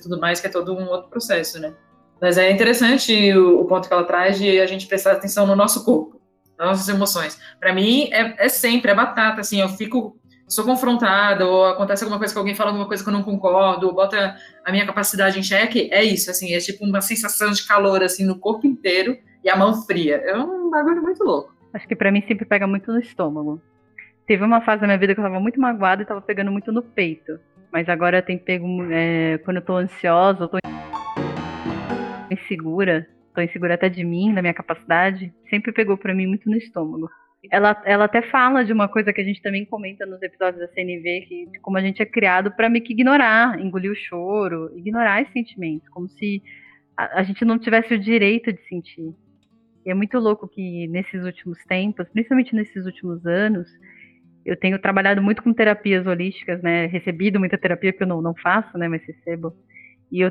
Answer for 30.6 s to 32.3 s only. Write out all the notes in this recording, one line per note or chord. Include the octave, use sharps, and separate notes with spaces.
D#2
A5 C#6
F2 D3 F#3 A#3
E2
C2 G2 E3
G3 A#3 B3 G#5 F#6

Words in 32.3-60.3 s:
insegura, tô insegura até de mim, da minha capacidade, sempre pegou para mim muito no estômago. Ela, ela até fala de uma coisa que a gente também comenta nos episódios da CNV, que como a gente é criado para meio que ignorar, engolir o choro, ignorar esse sentimento, como se a, a gente não tivesse o direito de sentir. E é muito louco que nesses últimos tempos, principalmente nesses últimos anos, eu tenho trabalhado muito com terapias holísticas, né? Recebido muita terapia que eu não, não faço, né? Mas recebo. E eu